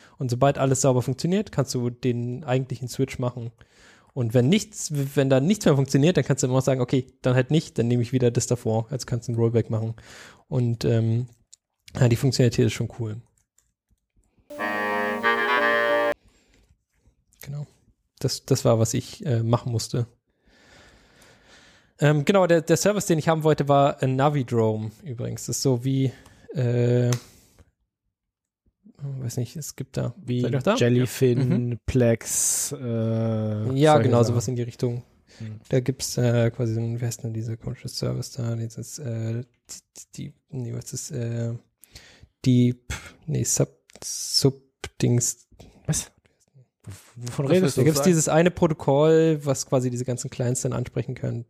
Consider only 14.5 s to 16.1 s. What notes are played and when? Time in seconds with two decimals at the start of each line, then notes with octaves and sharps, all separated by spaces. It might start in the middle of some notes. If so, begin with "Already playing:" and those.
Already playing: D4
14.59 G#2 A#3
14.75 A#3
14.91 A#3
15.08 A#3
15.23 A#2 G#4
15.36 A#2 G#4
15.48 B2
15.56 A#2 D4
15.73 D4
15.89 D4